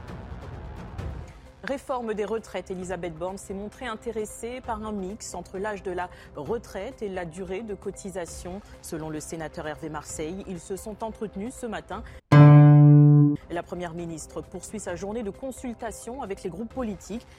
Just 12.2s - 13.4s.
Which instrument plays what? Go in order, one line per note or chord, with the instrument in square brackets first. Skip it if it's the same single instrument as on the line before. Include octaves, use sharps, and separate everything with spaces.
[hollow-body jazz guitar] D3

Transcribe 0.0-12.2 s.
Réforme des retraites, Elisabeth Borne s'est montrée intéressée par un mix entre l'âge de la retraite et la durée de cotisation. Selon le sénateur Hervé Marseille, ils se sont entretenus ce matin.